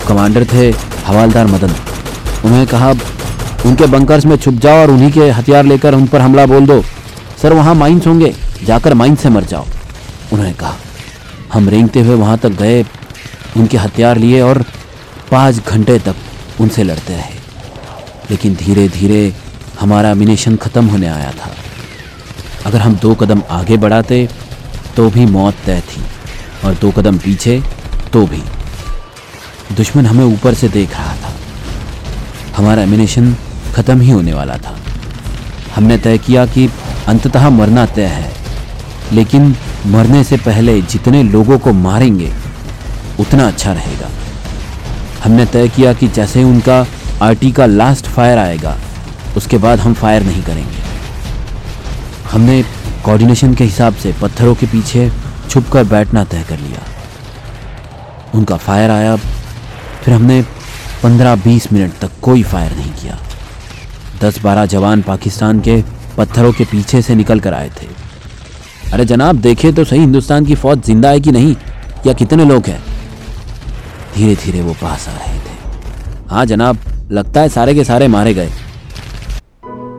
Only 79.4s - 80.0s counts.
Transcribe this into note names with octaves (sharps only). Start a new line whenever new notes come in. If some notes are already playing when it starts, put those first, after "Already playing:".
B2 G#3 B3 B5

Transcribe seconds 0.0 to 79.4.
कमांडर थे हवालदार मदन। उन्होंने कहा, उनके बंकर्स में छुप जाओ और उन्हीं के हथियार लेकर उन पर हमला बोल दो। सर, वहाँ माइंस होंगे। जाकर माइंस से मर जाओ। उन्होंने कहा, हम रेंगते हुए वहाँ तक गए, उनके हथियार लिए और पाँच घंटे तक उनसे लड़ते रहे। लेकिन धीरे धीरे हमारा मिनेशन ख़त्म होने आया था। अगर हम दो कदम आगे बढ़ाते तो भी मौत तय थी, और दो कदम पीछे तो भी। दुश्मन हमें ऊपर से देख रहा था। हमारा एमिनेशन ख़त्म ही होने वाला था। हमने तय किया कि अंततः मरना तय है, लेकिन मरने से पहले जितने लोगों को मारेंगे, उतना अच्छा रहेगा। हमने तय किया कि जैसे ही उनका आरटी का लास्ट फायर आएगा, उसके बाद हम फायर नहीं करेंगे। हमने कोऑर्डिनेशन के हिसाब से पत्थरों के पीछे छुपकर बैठना तय कर लिया। उनका फायर आया, फिर हमने 15-20 मिनट तक कोई फायर नहीं किया। 10-12 जवान पाकिस्तान के पत्थरों के पीछे से निकल कर आए थे। अरे जनाब, देखे तो सही हिंदुस्तान की फौज ज़िंदा है कि नहीं? या कितने लोग हैं? धीरे धीरे वो पास आ रहे थे। हाँ जनाब, लगता है सारे के सारे मारे गए।